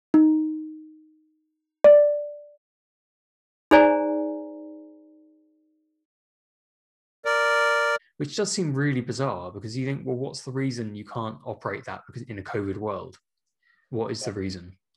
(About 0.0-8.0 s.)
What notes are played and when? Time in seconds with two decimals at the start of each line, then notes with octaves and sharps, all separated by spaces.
0.14 D#4
1.84 D5
3.71 D#4 G#4 C5 D5 G#5 A#5
7.25 A#4 D5